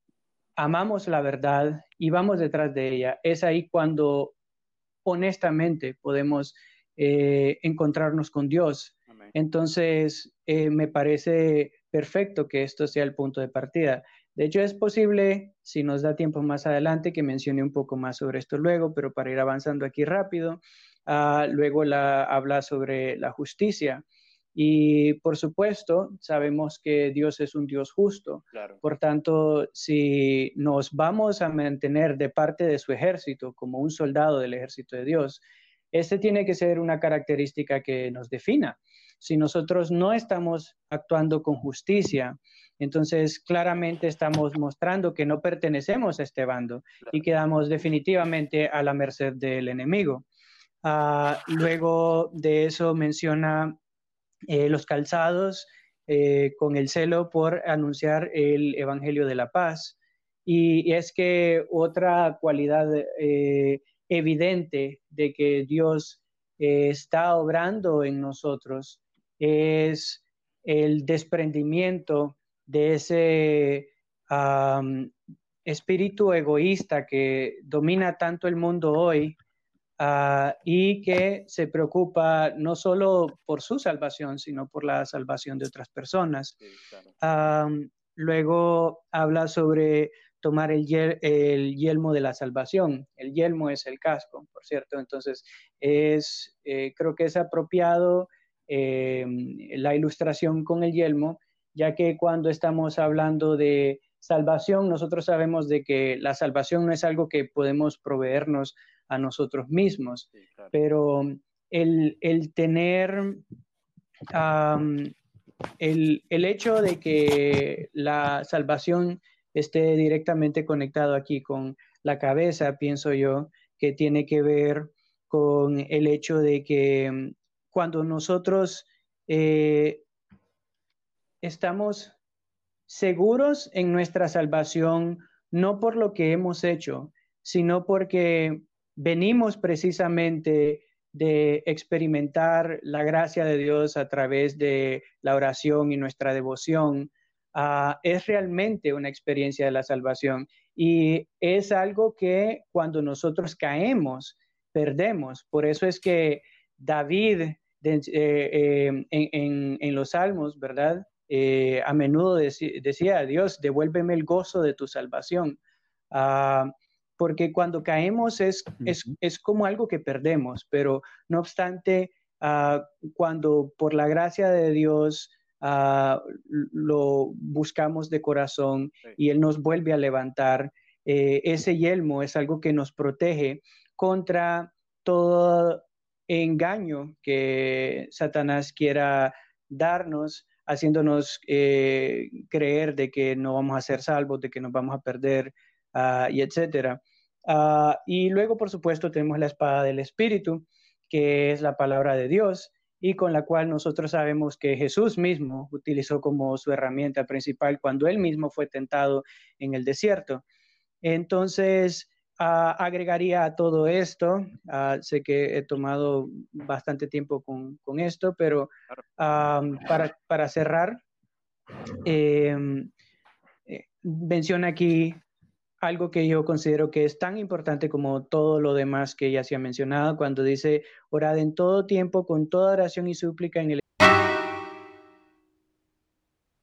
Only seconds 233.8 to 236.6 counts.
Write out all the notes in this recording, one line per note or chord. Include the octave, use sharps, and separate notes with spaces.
D#4 E4 F#4 G4 E5